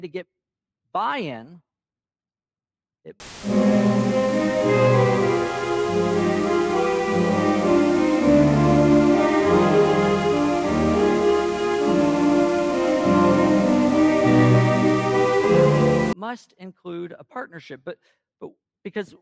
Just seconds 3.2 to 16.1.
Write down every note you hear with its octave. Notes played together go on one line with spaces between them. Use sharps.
B2 G3 G#3 C4
G#3 C4
C4 D#4
B2 G3 G#4 C5
G4 B4
F4 G#4
G2 F3 G#3
D#4 G4
F4 G#4
G4 B4
G2 F3 G#3
D#4 G4
D4 F4
C4 D#4
D2 D3 G#3 B3 D4
D4 F4
D#4 G4
F2 D#3 G3 F4 G#4
F4 G#4
D4 F4
D#2 D#3 G3 D#4 G4
F4 G#4
F4 G#4
F4 G#4
F2 D#3 G#3 D4 F4
C4 D#4
F2 C3 G3 D4 F4
C4 D#4
B3 D4
D#4 G4
B2 G3 D#4 G4
D#4 G4
G4 B4
D2 D3 F3 G#3 G#4 C5
G4 B4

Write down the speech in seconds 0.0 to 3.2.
to get buy in, it